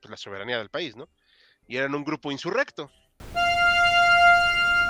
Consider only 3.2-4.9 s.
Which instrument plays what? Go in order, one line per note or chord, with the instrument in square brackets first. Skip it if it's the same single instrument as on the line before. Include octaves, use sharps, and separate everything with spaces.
[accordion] F5 F6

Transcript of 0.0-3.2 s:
Pues la soberanía del país, ¿no? y eran un grupo insurrecto.